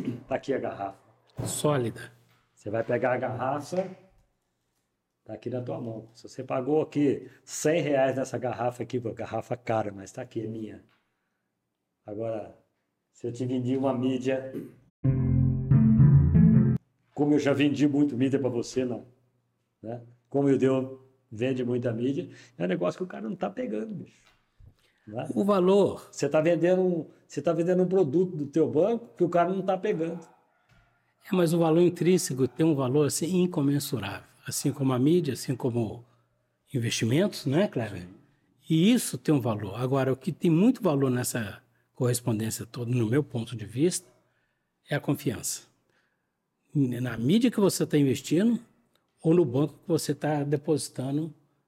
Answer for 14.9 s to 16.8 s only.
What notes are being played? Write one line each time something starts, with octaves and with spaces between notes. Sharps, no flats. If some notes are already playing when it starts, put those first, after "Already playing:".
F1 C3
C3 A3
E2 C#3 E3 F3
E3 G#3 A3
C3 F3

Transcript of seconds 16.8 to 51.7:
como eu já vendi muito mídia para você, não. Né? Como eu deu, vende muita mídia, é um negócio que o cara não está pegando, bicho. Né? O valor. Você está vendendo, um, você tá vendendo um produto do teu banco que o cara não está pegando. É, mas o valor intrínseco tem um valor assim incomensurável. Assim como a mídia, assim como investimentos, né, Cleber? E isso tem um valor. Agora, o que tem muito valor nessa correspondência toda, no meu ponto de vista, é a confiança. Na mídia que você está investindo ou no banco que você está depositando,